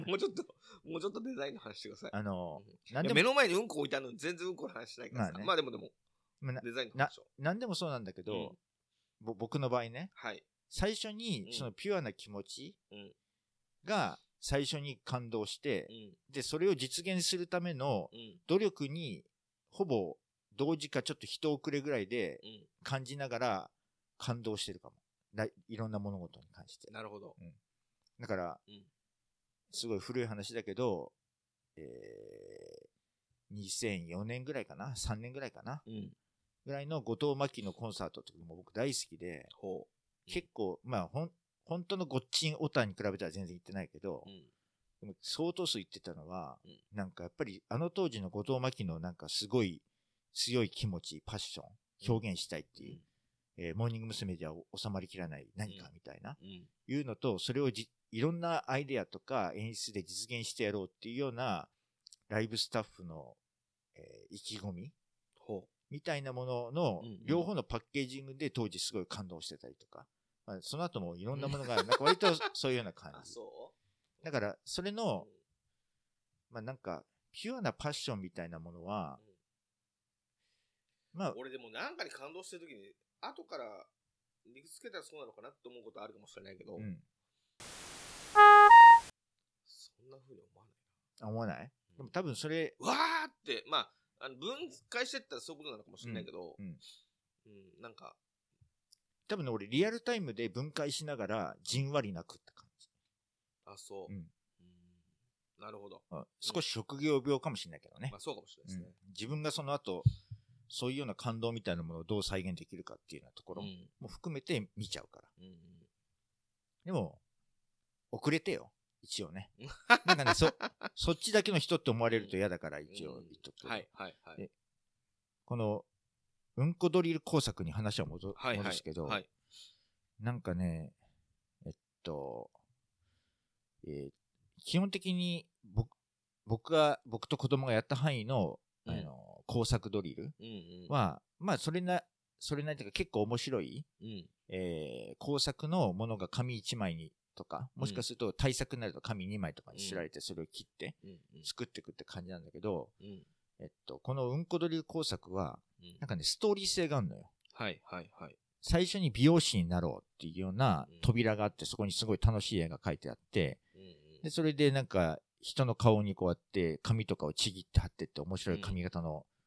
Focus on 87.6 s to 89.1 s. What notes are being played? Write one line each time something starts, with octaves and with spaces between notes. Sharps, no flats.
G#4
A#5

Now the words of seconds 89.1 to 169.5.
そんな風に思わないあ思わない？な。でも多分それ、わーって、まあ、あの分解してったらそういうことなのかもしれないけど、うんうんうんなんか、多分ね、俺リアルタイムで分解しながらじんわり泣くって感じ。あ、そう。うんうんなるほど。うん少し職業病かもしれないけどねま。あそうかもしれないですね。うん自分がその後、そういうような感動みたいなものをどう再現できるかっていうようなところうんも含めて見ちゃうから。うんうんでも、遅れてよ。一応ね。なんかね、そ、そっちだけの人って思われると嫌だから一応言っとくけどはい、はい、はい。でこの、うんこドリル工作に話を戻はい、はい。戻すけど、はい。なんかね、えと、えー基本的に僕、僕が、僕と子供がやった範囲の、あの、工作ドリルうんうん。は、まあ、それな、それなりというか結構面白い、うん。えー工作のものが紙1枚にとか、もしかすると対策になると紙2枚とかに知られてそれを切ってうんうん。作っていくって感じなんだけど、うん。えっと、このうんこドリル工作は、うんなんかね、ストーリー性があるのよ。はいはいはい。最初に美容師になろうっていうようなうん扉があって、そこにすごい楽しい絵が描いてあって。で、それでなんか、人の顔にこうやって紙とかをちぎって貼ってって面白い髪型の